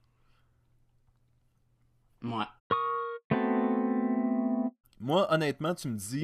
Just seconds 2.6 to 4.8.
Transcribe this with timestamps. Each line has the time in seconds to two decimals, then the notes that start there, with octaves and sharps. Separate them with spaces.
2.71 A#4 C#6 D#6
3.31 A3 B3 C4 F#4 A4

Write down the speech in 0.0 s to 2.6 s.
Ouais.